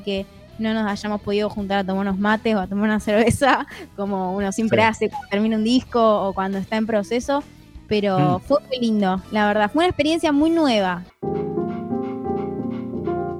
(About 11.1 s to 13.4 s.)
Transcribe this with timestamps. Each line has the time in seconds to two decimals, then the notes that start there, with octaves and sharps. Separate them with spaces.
11.22 F2 D#3 G#3 C4 G4
11.32 G#4
11.41 G4
11.57 G#2 F3 A#3 F4
11.90 A#2 G#3 C4 G4
12.24 F2 D3 G#3 C4 G4
12.58 A#2 G3 C4
12.93 F2 D3 G#3 C4
13.07 F4
13.17 G4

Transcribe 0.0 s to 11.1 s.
que no nos hayamos podido juntar a tomar unos mates o a tomar una cerveza, como uno siempre hace cuando termina un disco o cuando está en proceso pero mm. fue muy lindo, la verdad. Fue una experiencia muy nueva,